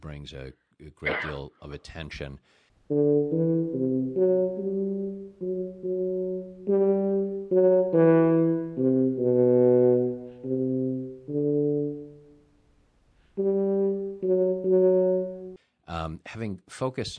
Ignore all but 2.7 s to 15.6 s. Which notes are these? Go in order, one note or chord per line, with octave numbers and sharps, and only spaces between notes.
D3
E3
C3
F#3
G3
F#3
F#3
G3
F#3
E3
C3
B2
C3
D3
G3
F#3
F#3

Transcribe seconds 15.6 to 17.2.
um, having focused